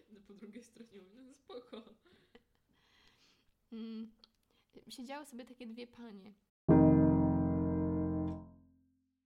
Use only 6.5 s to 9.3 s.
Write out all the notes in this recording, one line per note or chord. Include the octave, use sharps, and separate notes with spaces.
F1 D#3 D#5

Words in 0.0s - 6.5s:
po drugiej stronie no spoko. Mm, siedziały sobie takie dwie panie.